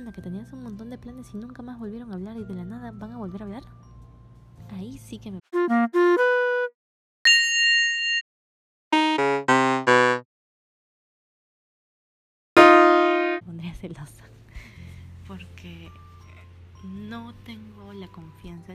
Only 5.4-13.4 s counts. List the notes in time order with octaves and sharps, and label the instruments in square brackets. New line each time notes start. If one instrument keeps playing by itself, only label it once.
[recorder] F4
A#3
F4
B4
[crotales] A#6 F7
[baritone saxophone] D#4
C#3
C3
B2
[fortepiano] D#4 F4